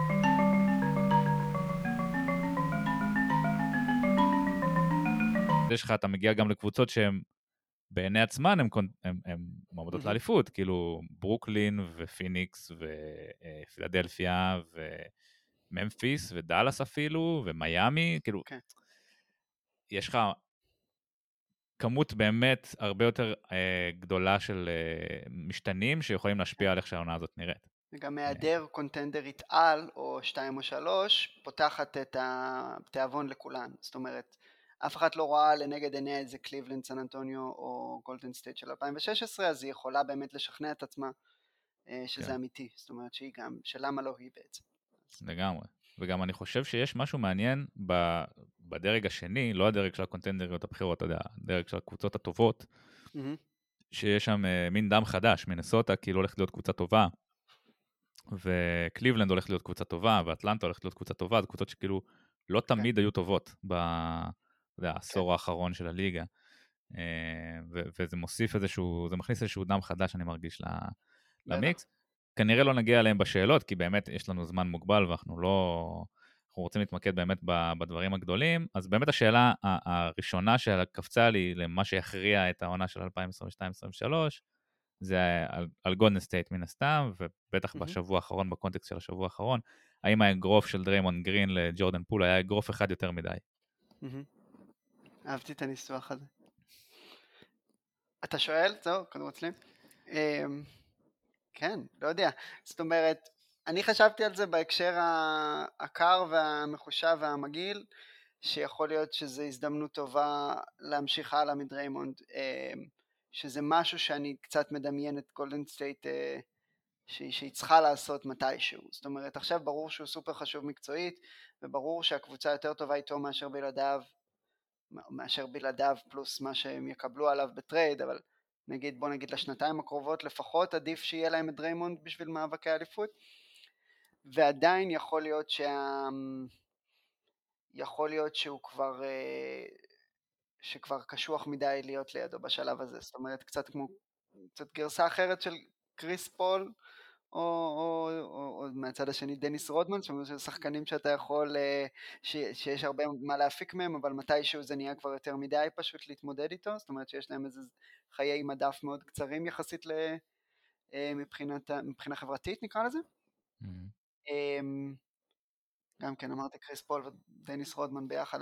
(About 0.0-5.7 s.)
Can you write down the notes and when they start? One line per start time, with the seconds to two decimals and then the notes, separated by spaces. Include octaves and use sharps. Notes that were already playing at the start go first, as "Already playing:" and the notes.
Already playing: D#3
0.10 G3
0.24 C4 A5
0.39 G3
0.53 G3
0.68 C4
0.82 D3
0.96 G3
1.11 D3 A#5
1.26 D3
1.40 D3
1.55 F3
1.69 F3
1.85 A#3
1.99 F3
2.14 C4
2.28 F3
2.43 C#4
2.57 D#3
2.72 G#3
2.86 C4 B5
3.01 G#3
3.16 C4
3.30 D#3 A#5
3.44 G#3
3.60 C4
3.73 B3
3.89 B3
4.03 G3
4.17 C#4 B5
4.33 C#4
4.47 F#3
4.62 E3
4.76 E3
4.91 D4
5.06 A3
5.20 A3
5.35 F#3
5.49 D#3 A#5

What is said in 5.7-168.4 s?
יש לך, אתה מגיע גם לקבוצות שהן בעיני עצמן הן מועמדות מהמם. לאליפות, כאילו ברוקלין ופיניקס ופילדלפיה וממפיס ודאלאס אפילו ומיאמי, כאילו, כן. יש לך כמות באמת הרבה יותר אה, גדולה של אה, משתנים שיכולים להשפיע על איך שהעונה הזאת נראית. וגם היעדר contender ית על, או שתיים או שלוש, פותחת את התיאבון לכולן. זאת אומרת, אף אחד לא ראה לנגד עיניה את זה קליבלנד, סן אנטוניו או גולדן סטייט של 2016, אז היא יכולה באמת לשכנע את עצמה אה, שזה כן. אמיתי, זאת אומרת שהיא גם, שלמה לא היא בעצם. לגמרי. וגם אני חושב שיש משהו מעניין בדרג השני, לא הדרג של הקונטנדריות הבכירות, אתה יודע, הדרג של הקבוצות הטובות, mm-hmm. שיש שם uh, מין דם חדש, מנסוטה כאילו הולכת להיות קבוצה טובה, וקליבלנד הולכת להיות קבוצה טובה, ואטלנטה הולכת להיות קבוצה טובה, זה קבוצות שכאילו לא כן. תמיד. היו טובות בעשור okay. האחרון של הליגה. ו- וזה מוסיף איזשהו, זה מכניס איזשהו דם חדש, אני מרגיש, למיקס. כנראה לא נגיע אליהם בשאלות, כי באמת יש לנו זמן מוגבל ואנחנו לא... אנחנו רוצים להתמקד באמת בדברים הגדולים. אז באמת השאלה הראשונה שקפצה לי למה שיכריע את העונה של 2022-2023, זה על, על גולדן סטייט מן הסתם, ובטח mm-hmm. בשבוע האחרון, בקונטקסט של השבוע האחרון, האם האגרוף של דריימון גרין לג'ורדן פול היה אגרוף אחד יותר מדי. Mm-hmm. אהבתי את הניסוח הזה. אתה שואל? זהו, קודם אצלי. אמ, כן, לא יודע. זאת אומרת, אני חשבתי על זה בהקשר הקר והמחושב והמגעיל, שיכול להיות שזו הזדמנות טובה להמשיך הלאה מדריימונד, שזה משהו שאני קצת מדמיין את גולדן סטייט אה, שהיא צריכה לעשות מתישהו. זאת אומרת, עכשיו ברור שהוא סופר חשוב מקצועית, וברור שהקבוצה יותר טובה איתו מאשר בלעדיו, מאשר בלעדיו פלוס מה שהם יקבלו עליו ב trade, אבל נגיד בוא נגיד לשנתיים הקרובות לפחות עדיף שיהיה להם את דריימונד בשביל מאבקי אליפות ועדיין יכול להיות שה... יכול להיות שהוא כבר אה, שכבר קשוח מדי להיות לידו בשלב הזה זאת אומרת קצת כמו קצת גרסה אחרת של קריס פול או, או, או, או מהצד השני דניס רודמן, שזה שחקנים שאתה יכול, אה, ש, שיש הרבה מה להפיק מהם, אבל מתישהו זה נהיה כבר יותר מדי פשוט להתמודד איתו, זאת אומרת שיש להם איזה חיי מדף מאוד קצרים יחסית ל, אה, מבחינת, מבחינה חברתית נקרא לזה. Mm-hmm. גם כן אמרתי קריס פול ודניס רודמן ביחד,